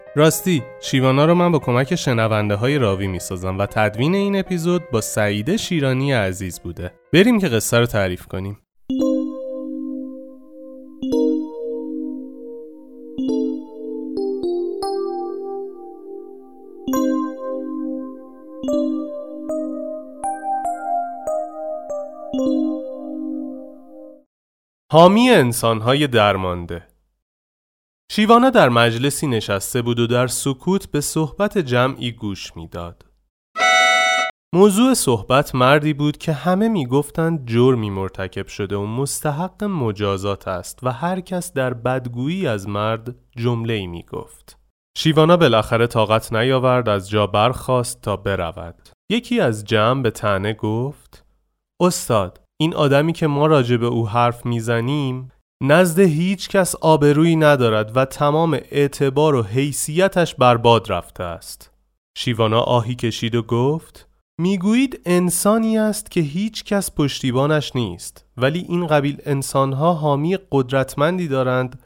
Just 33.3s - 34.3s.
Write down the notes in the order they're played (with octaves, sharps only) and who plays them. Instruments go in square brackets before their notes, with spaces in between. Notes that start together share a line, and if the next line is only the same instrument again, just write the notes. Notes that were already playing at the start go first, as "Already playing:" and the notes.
[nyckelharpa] E5 F#5